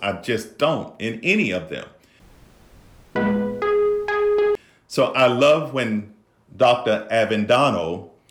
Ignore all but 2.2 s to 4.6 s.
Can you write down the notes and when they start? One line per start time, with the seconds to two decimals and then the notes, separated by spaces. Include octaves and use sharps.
3.15 A#2 G#3 B3 B4
3.62 G#4
4.08 G#4
4.38 G#4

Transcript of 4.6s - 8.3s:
So I love when Dr. Avendano